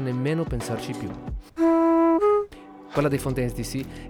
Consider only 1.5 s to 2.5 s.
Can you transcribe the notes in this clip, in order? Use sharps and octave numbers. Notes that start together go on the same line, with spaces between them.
E4
G#4